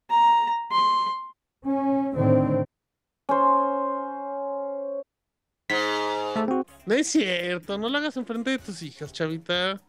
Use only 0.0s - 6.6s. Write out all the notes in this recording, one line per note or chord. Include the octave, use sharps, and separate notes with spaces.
A#5
C6
C#4
A2 D3 D#3 C4
C#4 C5
G#2 B6
A3 A4
C4 F#4